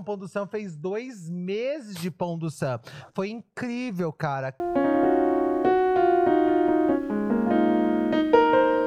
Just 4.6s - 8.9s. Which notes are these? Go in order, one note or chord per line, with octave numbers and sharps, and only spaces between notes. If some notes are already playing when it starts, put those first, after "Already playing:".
Already playing: F4
C#4
D#4
F4
F#4
F#4
F4
D#4
F4
D#4
C#4
G#3
A#3
F4
D#4
D#4
A#4
C5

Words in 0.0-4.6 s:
O pão do Sam fez dois meses de pão do Sam. Foi incrível, cara.